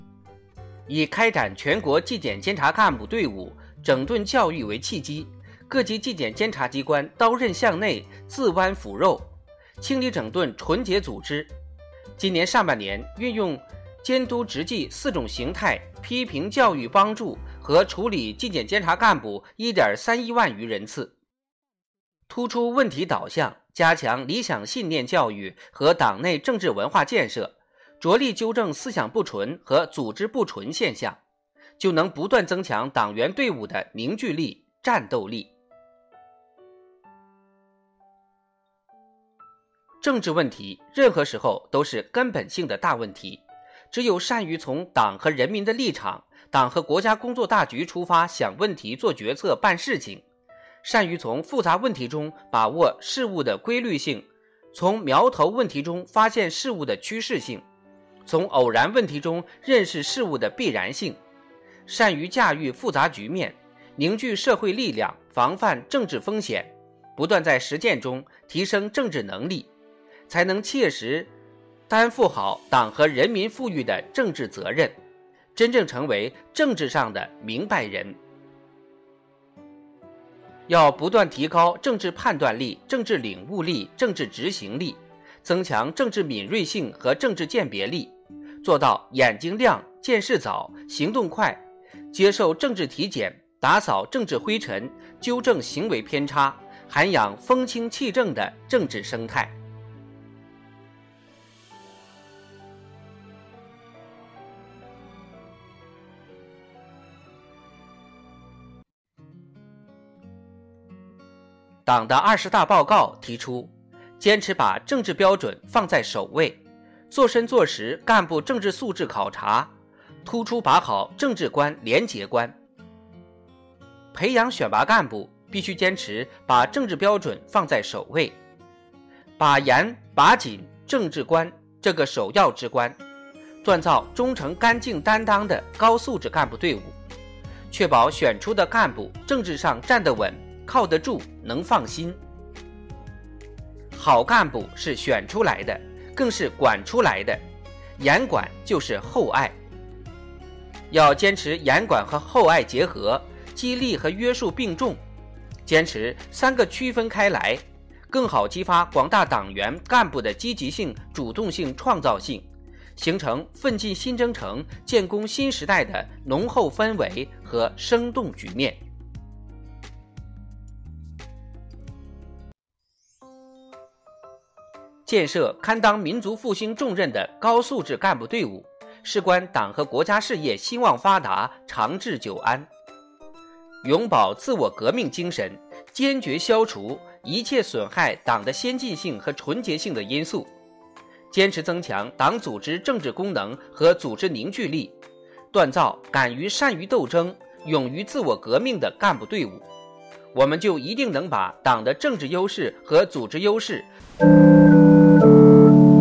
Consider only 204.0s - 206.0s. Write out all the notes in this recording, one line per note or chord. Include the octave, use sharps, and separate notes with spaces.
E3 G3 D4 C5
B4
D3 F#3 A3 D4 A4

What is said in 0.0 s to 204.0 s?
以开展全国纪检监察干部队伍整顿教育为契机，各级纪检监察机关刀刃向内，自剜腐肉，清理整顿纯洁组织。今年上半年，运用监督执纪四种形态，批评教育帮助和处理纪检监察干部一点三一万余人次，突出问题导向。加强理想信念教育和党内政治文化建设，着力纠正思想不纯和组织不纯现象，就能不断增强党员队伍的凝聚力、战斗力。政治问题任何时候都是根本性的大问题，只有善于从党和人民的立场、党和国家工作大局出发想问题、做决策、办事情。善于从复杂问题中把握事物的规律性，从苗头问题中发现事物的趋势性，从偶然问题中认识事物的必然性，善于驾驭复杂局面，凝聚社会力量，防范政治风险，不断在实践中提升政治能力，才能切实担负好党和人民赋予的政治责任，真正成为政治上的明白人。要不断提高政治判断力、政治领悟力、政治执行力，增强政治敏锐性和政治鉴别力，做到眼睛亮、见事早、行动快，接受政治体检，打扫政治灰尘，纠正行为偏差，涵养风清气正的政治生态。党的二十大报告提出，坚持把政治标准放在首位，做深做实干部政治素质考察，突出把好政治观、廉洁观。培养选拔干部必须坚持把政治标准放在首位，把严把紧政治观这个首要之关，锻造忠诚、干净、担当的高素质干部队伍，确保选出的干部政治上站得稳。靠得住，能放心。好干部是选出来的，更是管出来的。严管就是厚爱，要坚持严管和厚爱结合，激励和约束并重，坚持三个区分开来，更好激发广大党员干部的积极性、主动性、创造性，形成奋进新征程、建功新时代的浓厚氛围和生动局面。建设堪当民族复兴重任的高素质干部队伍，事关党和国家事业兴旺发达、长治久安。永葆自我革命精神，坚决消除一切损害党的先进性和纯洁性的因素，坚持增强党组织政治功能和组织凝聚力，锻造敢于善于斗争、勇于自我革命的干部队伍。我们就一定能把党的政治优势和组织优势